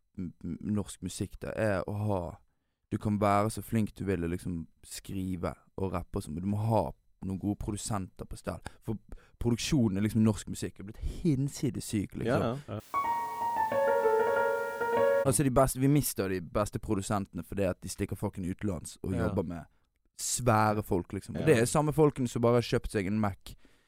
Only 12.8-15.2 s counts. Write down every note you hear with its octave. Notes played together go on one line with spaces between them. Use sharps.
C#6
A#5
A#5
A5
C#5
A#4
A4
A#4
C#5
A#4
A#4
A#4
C#5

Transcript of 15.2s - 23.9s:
Altså de beste, Vi mister de beste produsentene fordi at de stikker fucking utenlands og Ja. jobber med svære folk, liksom. Og det er samme folkene som bare har kjøpt seg en Mac